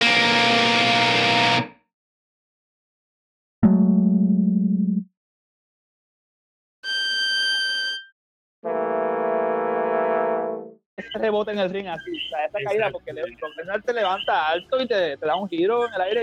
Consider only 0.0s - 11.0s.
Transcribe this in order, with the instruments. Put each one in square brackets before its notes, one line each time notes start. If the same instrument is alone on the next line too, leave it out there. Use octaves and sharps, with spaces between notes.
[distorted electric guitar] B1 A#3
[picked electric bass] F#3 G#3 A3
[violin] G6
[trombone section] E3 G3 A3 A#3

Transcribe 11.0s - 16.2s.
ese rebote en el ring así, o sea, esa caída, porque le, Brock Lesnar te levanta alto y te, te da un giro en el aire